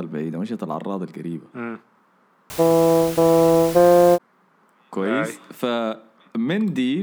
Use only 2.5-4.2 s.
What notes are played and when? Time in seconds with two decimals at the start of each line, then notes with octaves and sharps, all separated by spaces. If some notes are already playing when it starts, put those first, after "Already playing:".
2.59 E3
3.18 E3
3.75 F3